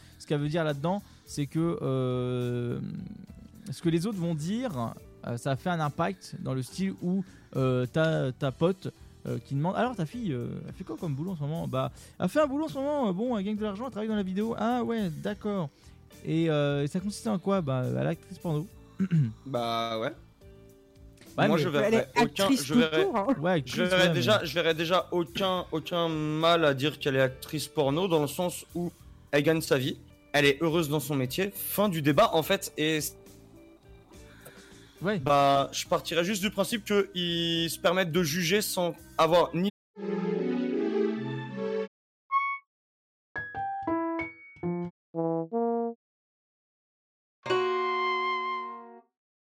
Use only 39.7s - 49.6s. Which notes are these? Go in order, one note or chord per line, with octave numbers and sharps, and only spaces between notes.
F3 G3 G#4 A4
B3 C#4 F#4
A3 E4 G4 G#4
C3 A5 A6
G3 A4 C#5
C#6
G#6
G5
E4
C#7
F3
E3
A#3
A#3 F#4 C6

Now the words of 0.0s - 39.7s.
ce qu'elle veut dire là-dedans, c'est que ce que les autres vont dire, ça a fait un impact dans le style où ta, ta pote qui demande alors ta fille elle fait quoi comme boulot en ce moment? Bah elle fait un boulot en ce moment bon elle gagne de l'argent elle travaille dans la vidéo ah ouais d'accord et ça consistait en quoi? Bah elle est actrice porno Bah ouais. Ouais, Moi je verrais aucun. Je verrais, court. hein. ouais actrice, je verrais ouais, déjà, mais- je verrais déjà aucun, aucun mal à dire qu'elle est actrice porno dans le sens où elle gagne sa vie, elle est heureuse dans son métier. Fin du débat en fait et ouais bah je partirais juste du principe qu'ils se permettent de juger sans avoir ni